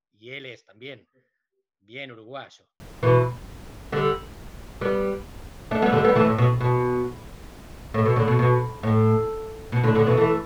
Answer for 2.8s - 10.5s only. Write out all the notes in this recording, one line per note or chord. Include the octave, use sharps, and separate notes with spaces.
B2 E3
D3 G3
G3 B3
A3 D4
G3 B3
D3 G3
G3 B3
E3 A3
A2
B2
B2
A2
B2
A2 D3
B2
B2
A2
B2
A2 D3
A2 D3
B2 E3
E3 A3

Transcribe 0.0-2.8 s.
Y él es también bien uruguayo.